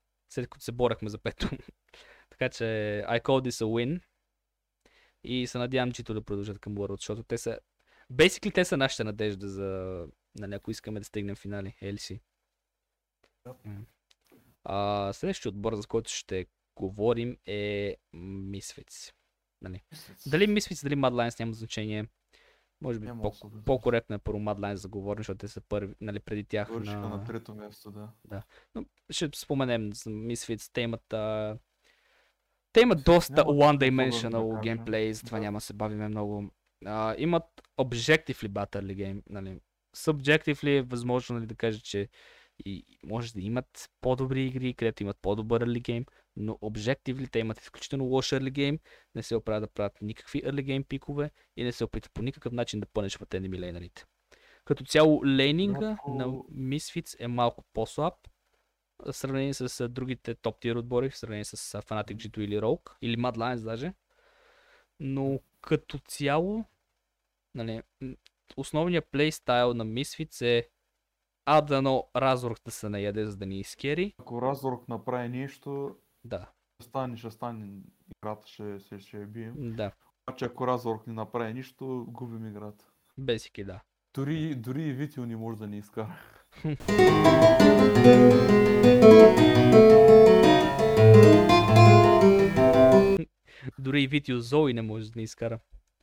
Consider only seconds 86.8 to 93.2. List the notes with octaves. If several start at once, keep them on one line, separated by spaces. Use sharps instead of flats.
G#3
F#4
D#3
C3 E4
C3 E4
G#3 D4
G#3 C4
B2
B3
G#3
B2 C4
G#3
B2
B2 B3
A3
E4
F#3
B2 D#4
B2
A3
C#3
A3
F#3
C#3 D#4
C#3
A3
A2
G#3
D#4
F3
A2 F4
A2
F4
G#3
C3
G3
E3
C3
C3
G3